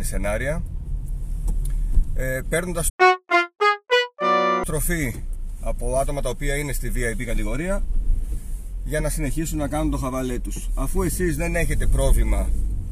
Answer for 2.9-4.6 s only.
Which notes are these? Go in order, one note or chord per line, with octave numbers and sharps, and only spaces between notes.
F#4
F4
G#4
B4
F#3 B3 F4 D5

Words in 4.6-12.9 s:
τροφή από άτομα τα οποία είναι στη VIP κατηγορία για να συνεχίσουν να κάνουν το χαβαλέ τους. Αφού εσείς δεν έχετε πρόβλημα